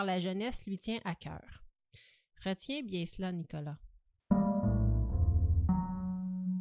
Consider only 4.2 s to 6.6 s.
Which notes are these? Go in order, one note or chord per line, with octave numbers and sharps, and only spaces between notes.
G3 G#3 A#3
A#1 A2
D1 F2
F#3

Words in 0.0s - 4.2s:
la jeunesse lui tient à cœur. Retiens bien cela, Nicolas.